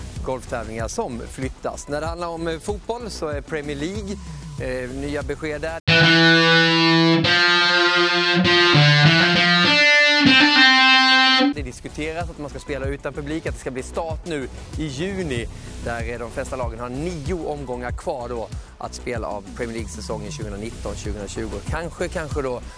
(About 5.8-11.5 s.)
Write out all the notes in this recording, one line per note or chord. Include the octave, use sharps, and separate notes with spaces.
E3
E3
F3
F3
D3
E3
F3
F3
D4
C4
D4
C4